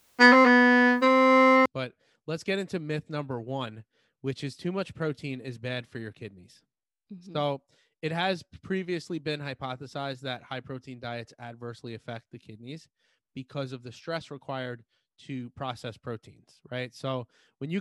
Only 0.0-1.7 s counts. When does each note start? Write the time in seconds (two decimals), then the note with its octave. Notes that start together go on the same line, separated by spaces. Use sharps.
0.20 B3
0.33 C4
0.46 B3
1.02 C4